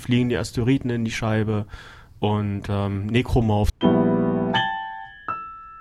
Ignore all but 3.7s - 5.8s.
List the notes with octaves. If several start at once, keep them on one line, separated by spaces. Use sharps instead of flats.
A#1 G3 B3 E4 G7
G5 A5 G#6 A6 F#7 G7
E6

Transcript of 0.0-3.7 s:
fliegen die Asteroiden in die Scheibe und ähm, Necromorph